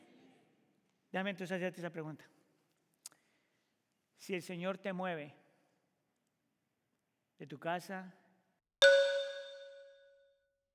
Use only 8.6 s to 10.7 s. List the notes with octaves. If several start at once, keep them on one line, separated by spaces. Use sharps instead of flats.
C#5 F#6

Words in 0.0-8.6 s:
Déjame entonces hacerte esa pregunta. Si el Señor te mueve de tu casa,